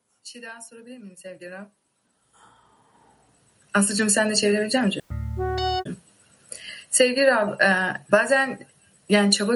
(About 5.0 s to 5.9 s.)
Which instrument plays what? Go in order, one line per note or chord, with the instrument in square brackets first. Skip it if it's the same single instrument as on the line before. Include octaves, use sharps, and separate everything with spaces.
[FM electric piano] D2 A2
[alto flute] F#4
[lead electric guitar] F#5